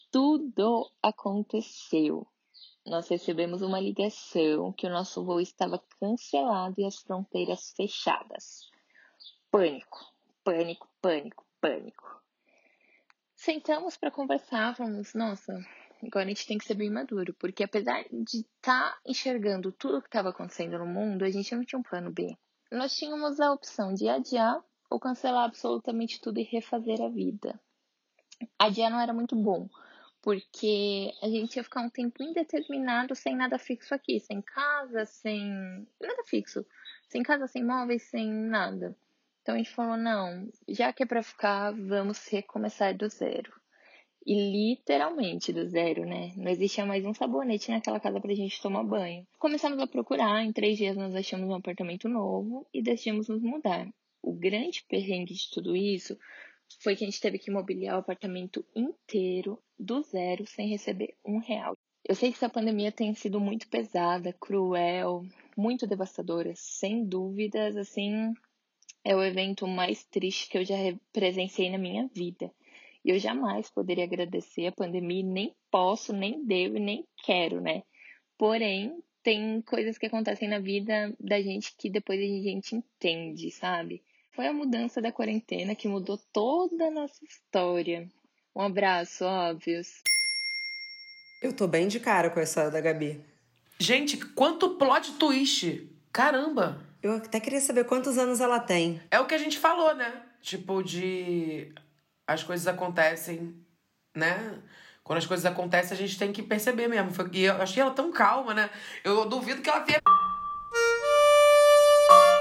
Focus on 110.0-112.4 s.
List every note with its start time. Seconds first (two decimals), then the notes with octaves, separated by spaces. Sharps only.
110.06 D6
110.74 A#4
111.02 D5
112.09 D5 F5 C#6 D6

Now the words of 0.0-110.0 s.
tudo aconteceu. Nós recebemos uma ligação que o nosso voo estava cancelado e as fronteiras fechadas. Pânico, pânico, pânico, pânico. Sentamos para conversar, falamos, nossa, agora a gente tem que ser bem maduro, porque apesar de estar tá enxergando tudo o que estava acontecendo no mundo, a gente não tinha um plano B nós tínhamos a opção de adiar ou cancelar absolutamente tudo e refazer a vida. Adiar não era muito bom, porque a gente ia ficar um tempo indeterminado sem nada fixo aqui, sem casa, sem nada fixo, sem casa, sem móveis, sem nada. Então a gente falou: não, já que é para ficar, vamos recomeçar do zero. E literalmente do zero, né? Não existia mais um sabonete naquela casa pra gente tomar banho. Começamos a procurar, em três dias nós achamos um apartamento novo e decidimos nos mudar. O grande perrengue de tudo isso foi que a gente teve que mobiliar o apartamento inteiro do zero sem receber um real. Eu sei que essa pandemia tem sido muito pesada, cruel, muito devastadora, sem dúvidas, assim, é o evento mais triste que eu já presenciei na minha vida. E eu jamais poderia agradecer a pandemia, nem posso, nem devo, nem quero, né? Porém, tem coisas que acontecem na vida da gente que depois a gente entende, sabe? Foi a mudança da quarentena que mudou toda a nossa história. Um abraço, óbvios. Eu tô bem de cara com a história da Gabi. Gente, quanto plot twist! Caramba! Eu até queria saber quantos anos ela tem. É o que a gente falou, né? Tipo, de as coisas acontecem, né? Quando as coisas acontecem, a gente tem que perceber mesmo. E eu achei ela tão calma, né? Eu duvido que ela tenha